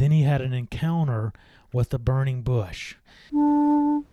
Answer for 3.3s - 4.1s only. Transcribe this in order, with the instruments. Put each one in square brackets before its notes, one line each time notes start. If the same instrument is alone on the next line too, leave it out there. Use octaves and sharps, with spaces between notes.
[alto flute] D4